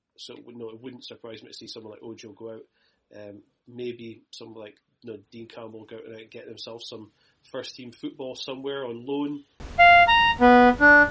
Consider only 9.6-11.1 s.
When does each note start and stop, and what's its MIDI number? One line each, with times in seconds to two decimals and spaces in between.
9.79 10.03 77
10.08 10.31 82
10.40 10.69 59
10.80 11.02 62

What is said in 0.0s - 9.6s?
so no, it wouldn't surprise me to see someone like Ojo go out. Um, maybe someone like you know, Dean Campbell go out and get himself some first team football somewhere on loan.